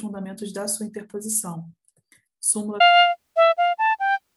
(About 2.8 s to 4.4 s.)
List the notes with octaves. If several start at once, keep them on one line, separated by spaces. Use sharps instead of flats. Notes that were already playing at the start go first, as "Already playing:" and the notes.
Already playing: F5
E5
F5
A5
G5